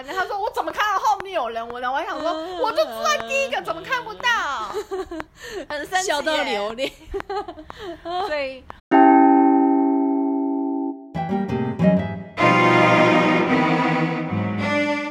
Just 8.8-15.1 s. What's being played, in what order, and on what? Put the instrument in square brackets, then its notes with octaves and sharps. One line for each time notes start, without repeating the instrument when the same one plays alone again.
[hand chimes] C#4 E4 G4 E5 G5 A5
[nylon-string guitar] E3 E5 G5
G3 A#3 G5
A2 C3 G#3 A#3
E3 F#3 G3 C4 C#4 D#5
G#2 E5
[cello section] B2 F3 G3 D#4 F4
D#3 E3 B3 C4
G#2 F#3
D4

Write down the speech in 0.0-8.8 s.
他说我怎么看到后面有人？我呢，我还想说，嗯我就坐在第一个，怎么看不到？很生气耶，笑到流泪。所以